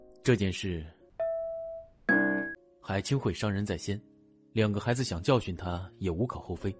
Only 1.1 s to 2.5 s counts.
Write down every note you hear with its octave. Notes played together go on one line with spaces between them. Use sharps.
E5
C2 D4 G#6